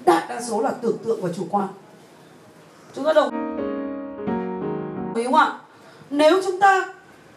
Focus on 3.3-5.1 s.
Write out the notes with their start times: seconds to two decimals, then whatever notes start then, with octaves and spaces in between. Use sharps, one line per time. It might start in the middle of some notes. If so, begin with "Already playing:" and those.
Already playing: A#3 C#4 D#4
3.58 G#3 C#4
4.18 G#3
4.27 F#3 A#3
4.61 D#3 G#3
4.96 F#3 A#3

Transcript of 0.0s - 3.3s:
đại đa số là tưởng tượng và chủ quan. Chúng ta đồng